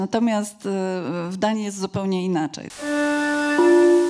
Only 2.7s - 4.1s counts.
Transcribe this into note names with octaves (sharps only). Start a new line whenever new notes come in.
D4
F4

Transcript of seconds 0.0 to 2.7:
Natomiast e, w Danii jest zupełnie inaczej.